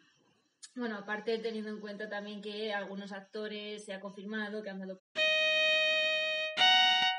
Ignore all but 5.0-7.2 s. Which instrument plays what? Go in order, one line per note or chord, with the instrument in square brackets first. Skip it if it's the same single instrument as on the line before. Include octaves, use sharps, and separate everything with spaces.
[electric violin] D#5
F#5 A#5